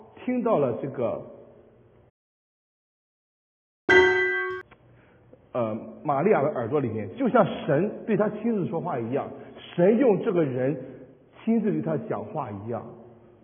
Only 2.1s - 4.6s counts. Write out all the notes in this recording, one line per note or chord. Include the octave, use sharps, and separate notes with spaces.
F#4 G6 B6